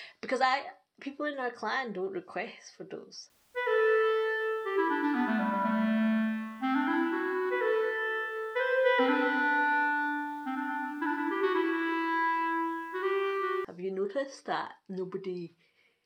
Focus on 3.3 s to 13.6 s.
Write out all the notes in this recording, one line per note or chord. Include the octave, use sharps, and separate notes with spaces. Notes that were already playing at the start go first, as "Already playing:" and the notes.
B4
A4
G4
E4
D4
D4
B3
A3
G3
G3
A3
C4
D4
E4
F#4
B4
A4
B4
C5
B4
C4
D4
C4
D4
E4
D4
E4
G4
F#4
E4
F#4
G4
F#4